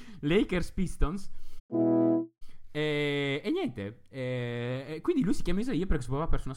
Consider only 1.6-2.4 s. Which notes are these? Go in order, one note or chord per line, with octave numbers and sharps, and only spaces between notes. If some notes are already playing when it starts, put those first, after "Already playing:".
B2 G#3 B3 E4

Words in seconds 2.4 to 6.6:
E, e niente, e, quindi lui si chiama Isaiah perché suo papà ha perso una